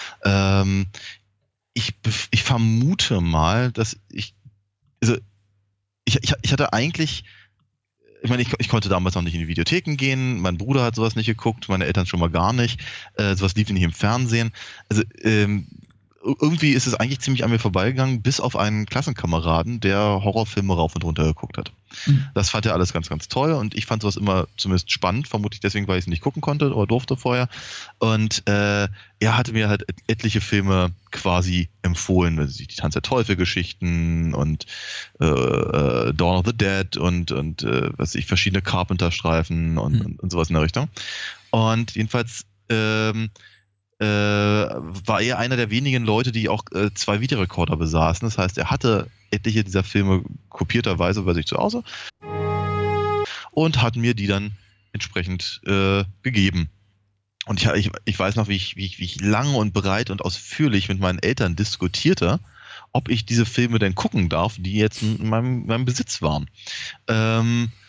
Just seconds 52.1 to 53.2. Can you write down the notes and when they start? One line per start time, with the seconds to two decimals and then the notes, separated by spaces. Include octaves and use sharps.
52.23 G2 D#3 G#4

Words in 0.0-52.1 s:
Ähm, ich, ich vermute mal, dass ich, also ich, ich, ich hatte eigentlich, ich meine, ich, ich konnte damals noch nicht in die Videotheken gehen, mein Bruder hat sowas nicht geguckt, meine Eltern schon mal gar nicht, äh, sowas lief nicht im Fernsehen. Also ähm, irgendwie ist es eigentlich ziemlich an mir vorbeigegangen, bis auf einen Klassenkameraden, der Horrorfilme rauf und runter geguckt hat. Mhm. Das fand er alles ganz, ganz toll und ich fand sowas immer zumindest spannend, vermutlich deswegen, weil ich es nicht gucken konnte oder durfte vorher. Und äh, er hatte mir halt et etliche Filme quasi empfohlen, also die Tanz der Teufel-Geschichten und äh, äh, Dawn of the Dead und, und äh, was weiß ich, verschiedene Carpenter-Streifen und, Mhm. und, und sowas in der Richtung. Und jedenfalls ähm, äh, war er einer der wenigen Leute, die auch äh, zwei Videorekorder besaßen. Das heißt, er hatte etliche dieser Filme kopierterweise bei sich zu Hause